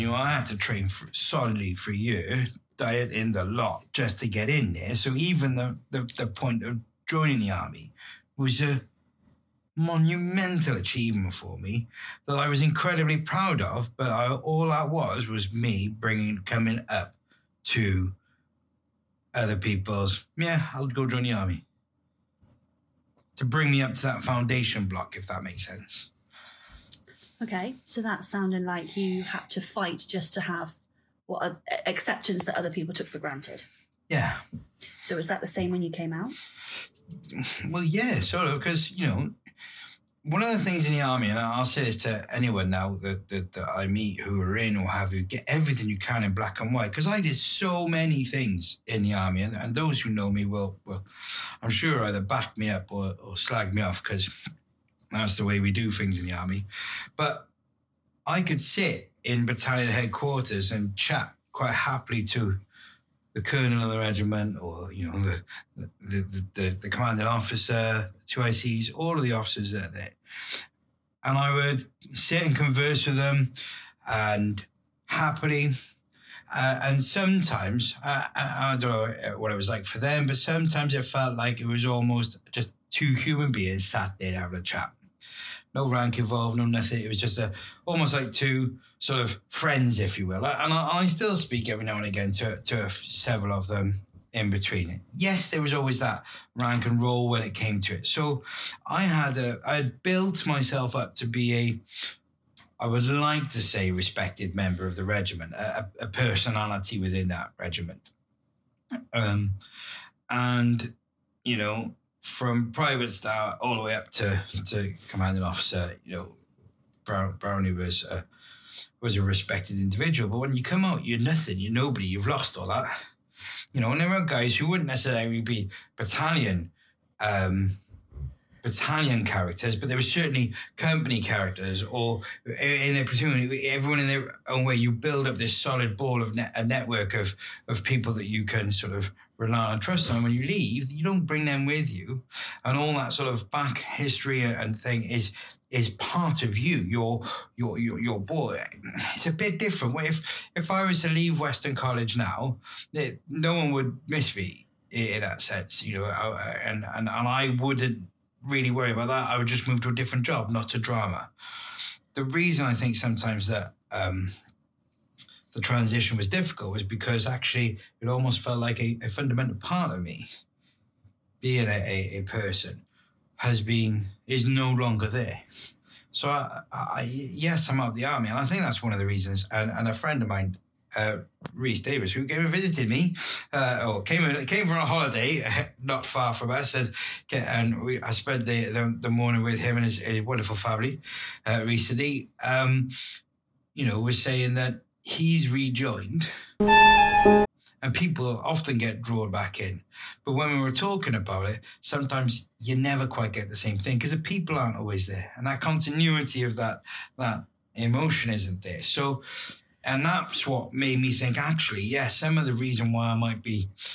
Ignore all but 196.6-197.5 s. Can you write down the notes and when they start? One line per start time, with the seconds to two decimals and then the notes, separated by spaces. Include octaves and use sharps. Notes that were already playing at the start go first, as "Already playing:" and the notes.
Already playing: G#3
196.68 A5
196.97 G#5
197.25 G#3